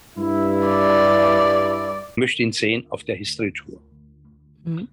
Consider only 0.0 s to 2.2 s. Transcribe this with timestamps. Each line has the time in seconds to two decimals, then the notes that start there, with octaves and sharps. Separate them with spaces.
0.17 G2 E4
0.68 D5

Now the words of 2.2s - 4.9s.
möchte ihn sehen auf der History Tour. Mhm.